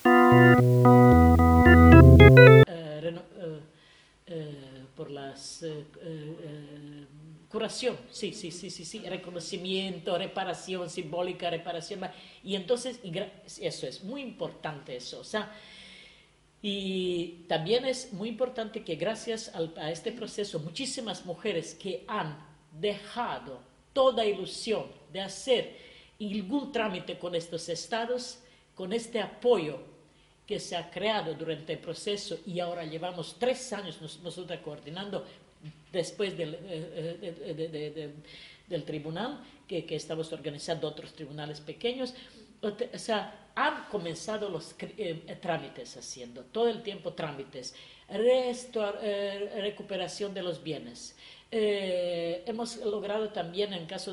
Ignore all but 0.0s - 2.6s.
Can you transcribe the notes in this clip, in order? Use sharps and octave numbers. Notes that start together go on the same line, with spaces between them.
B3 F4
B2
B2
B3
E2
B3
E2 F4
C3 E4
C3 G#4
B4
A4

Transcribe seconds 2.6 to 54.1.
Eh, eh, por la curación, sí, sí, sí, sí, sí, reconocimiento, reparación simbólica, reparación. Y entonces, eso es muy importante eso. O sea, y también es muy importante que gracias a este proceso muchísimas mujeres que han dejado toda ilusión de hacer ningún trámite con estos estados, con este apoyo que se ha creado durante el proceso y ahora llevamos tres años nosotros coordinando después del, eh, del tribunal, que, que, estamos organizando otros tribunales pequeños. O sea, han comenzado los eh, trámites haciendo, todo el tiempo trámites, eh, recuperación de los bienes. Eh, hemos logrado también en caso